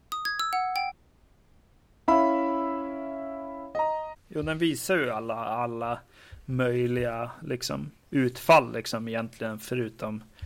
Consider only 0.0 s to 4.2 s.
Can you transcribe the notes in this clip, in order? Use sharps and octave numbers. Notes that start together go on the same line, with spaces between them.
D#6
G#6
E6
F#5
G5
C#4 E4 E5 F5 B5
D#5 A#5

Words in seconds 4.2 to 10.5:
Jo, den visar ju alla, alla möjliga liksom, utfall liksom egentligen förutom